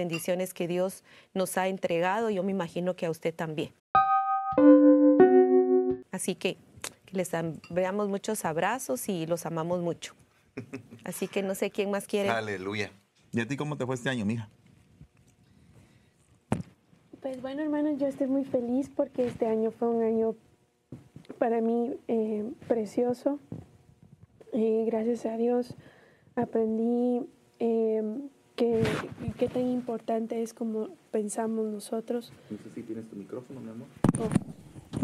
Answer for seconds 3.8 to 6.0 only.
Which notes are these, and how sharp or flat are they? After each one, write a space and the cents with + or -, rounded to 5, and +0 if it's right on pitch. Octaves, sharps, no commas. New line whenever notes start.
G5 -15 D#6 +0
D4 +0 C5 -30
C4 -5 F#4 +0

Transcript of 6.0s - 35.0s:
Así que, que les veamos muchos abrazos y los amamos mucho. Así que no sé quién más quiere. Aleluya. ¿Y a ti cómo te fue este año, mija? Pues bueno, hermanos, yo estoy muy feliz porque este año fue un año para mí eh, precioso. Y gracias a Dios aprendí eh, que, qué tan importante es como pensamos nosotros. No sé si tienes tu micrófono, mi amor. Oh,